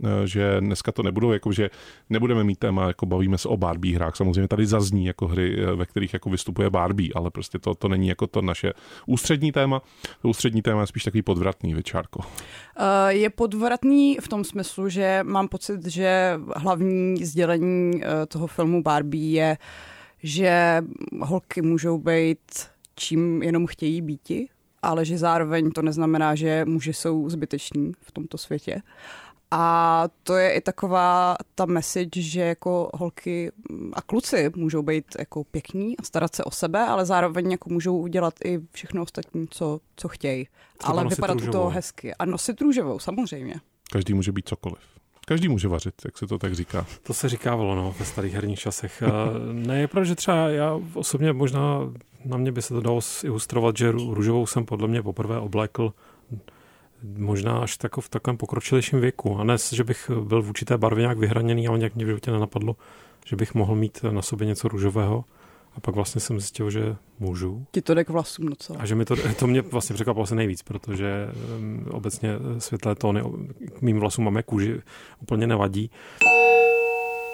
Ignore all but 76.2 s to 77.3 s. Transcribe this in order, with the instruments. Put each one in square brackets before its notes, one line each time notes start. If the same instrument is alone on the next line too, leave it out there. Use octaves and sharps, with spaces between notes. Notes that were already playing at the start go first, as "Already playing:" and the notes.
[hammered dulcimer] A#4 F#5 [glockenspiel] E7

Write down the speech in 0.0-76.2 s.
že dneska to nebudou, jako že nebudeme mít téma, jako bavíme se o Barbie hrách. Samozřejmě tady zazní jako hry, ve kterých jako vystupuje Barbie, ale prostě to, to není jako to naše ústřední téma. To ústřední téma je spíš takový podvratný, vyčárko. Je podvratný v tom smyslu, že mám pocit, že hlavní sdělení toho filmu Barbie je že holky můžou být čím jenom chtějí býti, ale že zároveň to neznamená, že muži jsou zbyteční v tomto světě. A to je i taková ta message, že jako holky a kluci můžou být jako pěkní a starat se o sebe, ale zároveň jako můžou udělat i všechno ostatní, co, co chtějí. Třeba ale vypadat u toho hezky. A nosit růžovou, samozřejmě. Každý může být cokoliv. Každý může vařit, jak se to tak říká. To se říkávalo no, ve starých herních časech. ne, je pravda, že třeba já osobně možná na mě by se to dalo ilustrovat, že růžovou jsem podle mě poprvé oblékl možná až tako v takovém pokročilejším věku. A ne, že bych byl v určité barvě nějak vyhraněný, ale nějak mě v životě nenapadlo, že bych mohl mít na sobě něco růžového. A pak vlastně jsem zjistil, že můžu. Ti to jde k vlasům docela. A že mi to, to mě vlastně překvapilo asi nejvíc, protože um, obecně světlé tóny k mým vlasům máme kůži úplně nevadí.